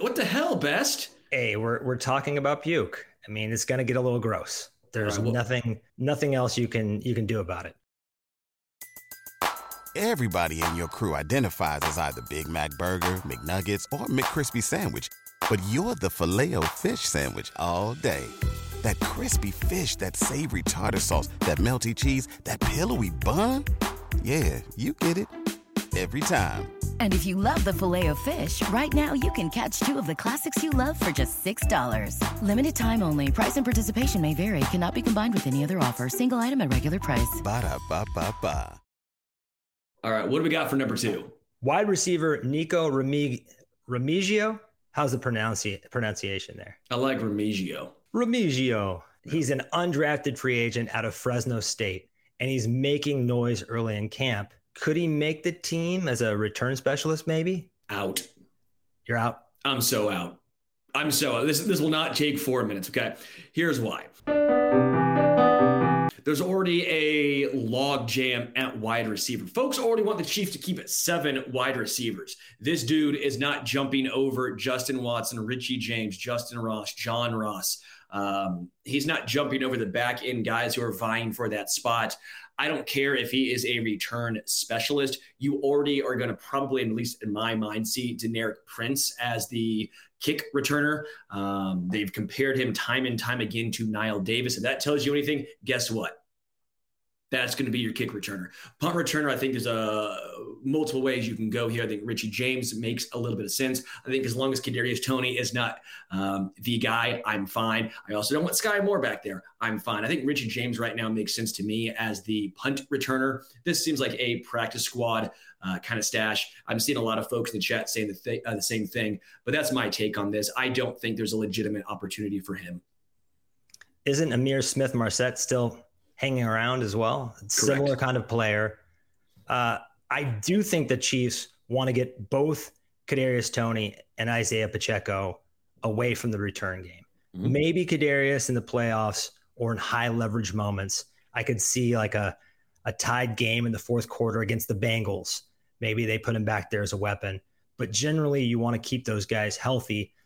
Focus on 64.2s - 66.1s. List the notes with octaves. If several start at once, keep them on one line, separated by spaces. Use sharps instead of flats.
D4
B3
C3
E3
D4
B3
C3
E3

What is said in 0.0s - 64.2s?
what the hell, best? Hey, we're we're talking about puke. I mean, it's gonna get a little gross. There's right, well, nothing nothing else you can you can do about it. Everybody in your crew identifies as either Big Mac Burger, McNuggets, or McCrispy Sandwich, but you're the filet fish Sandwich all day. That crispy fish, that savory tartar sauce, that melty cheese, that pillowy bun. Yeah, you get it every time. And if you love the filet of fish, right now you can catch two of the classics you love for just $6. Limited time only. Price and participation may vary. Cannot be combined with any other offer. Single item at regular price. Ba da ba ba ba. All right, what do we got for number two? Wide receiver Nikko Remig- Remigio. How's the pronunci- pronunciation there? I like Remigio. Remigio. He's an undrafted free agent out of Fresno State, and he's making noise early in camp. Could he make the team as a return specialist? Maybe out. You're out. I'm so out. I'm so this this will not take four minutes. Okay, here's why.